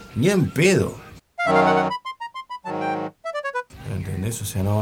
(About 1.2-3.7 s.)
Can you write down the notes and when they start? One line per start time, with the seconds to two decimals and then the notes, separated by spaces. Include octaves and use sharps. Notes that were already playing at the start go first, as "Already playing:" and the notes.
1.39 F5
1.46 F#2 D#3 F#3 E5
1.55 F5
1.66 F#5
1.76 F#5
1.90 B5
2.06 C6
2.21 A#5
2.35 C6
2.50 B5
2.65 G#2 D#3 F#3 A5
2.80 G5
3.25 E5
3.34 D5
3.44 C#5
3.54 B4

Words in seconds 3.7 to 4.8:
¿Entendés? O sea, no.